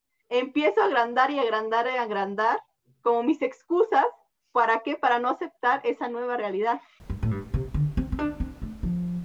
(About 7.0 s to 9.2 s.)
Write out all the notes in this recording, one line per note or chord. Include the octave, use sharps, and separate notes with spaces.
G2
A2
G2
C3
D3
C4
C4
D4
C4
A3
F3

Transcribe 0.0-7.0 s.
empiezo a agrandar y agrandar y agrandar como mis excusas, ¿para qué? Para no aceptar esa nueva realidad.